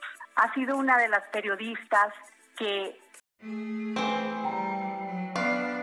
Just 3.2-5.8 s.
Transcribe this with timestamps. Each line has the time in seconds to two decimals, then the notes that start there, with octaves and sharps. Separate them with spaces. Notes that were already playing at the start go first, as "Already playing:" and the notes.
3.40 A3 G#4
3.96 E3 C4 D7
4.44 G3 G5 A#5
5.05 F#3
5.36 B3 D4 B4 D5 F5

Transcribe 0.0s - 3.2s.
Ha sido una de las periodistas que